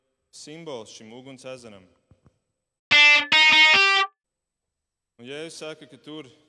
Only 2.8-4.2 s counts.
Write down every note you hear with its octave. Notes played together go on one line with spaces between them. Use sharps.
D4
D#4
D#4
G4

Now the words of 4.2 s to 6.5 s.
Un Jēzus saka, ka tur